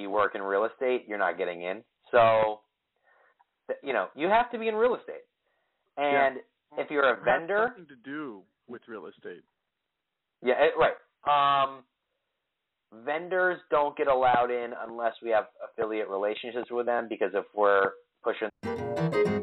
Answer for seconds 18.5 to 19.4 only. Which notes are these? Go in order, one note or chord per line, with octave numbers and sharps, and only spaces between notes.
A3 A#3 G4 A4 B4
A#2 C#3
D#3 E3 E5 F#5 A5
A3 D#4 G#4 C5 C#5
D2 G#2 G#3 C4 F#4 D#5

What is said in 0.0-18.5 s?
you work in real estate, you're not getting in. So, you know, you have to be in real estate. And if you're a vendor, something to do with real estate. yeah, it, right. Um, vendors don't get allowed in unless we have affiliate relationships with them because if we're pushing